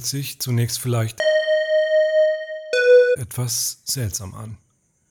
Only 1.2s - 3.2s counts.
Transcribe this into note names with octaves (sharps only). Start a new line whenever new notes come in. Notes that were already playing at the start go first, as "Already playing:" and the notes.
Already playing: D#5
B4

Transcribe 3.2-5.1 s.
etwas seltsam an,